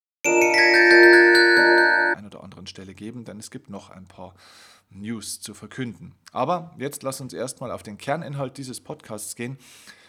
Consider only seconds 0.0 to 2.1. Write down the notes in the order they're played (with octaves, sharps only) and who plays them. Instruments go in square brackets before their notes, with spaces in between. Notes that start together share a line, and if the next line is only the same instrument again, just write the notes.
[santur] D4 F4 A#4 D#5 [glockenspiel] D7 E7
[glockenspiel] C#7 D#7
B6
G#6 A#6
G6 A6
[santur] D4 F4 A#4 D#5 [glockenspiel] G6 A6
[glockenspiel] G6
F#6 G#6
F#6 G#6
[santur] D4 F4 A#4 D#5 [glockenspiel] G6
[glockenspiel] G6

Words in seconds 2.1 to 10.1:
einen oder anderen Stelle geben, denn es gibt noch ein paar News zu verkünden. Aber jetzt lass uns erstmal auf den Kerninhalt dieses Podcasts gehen.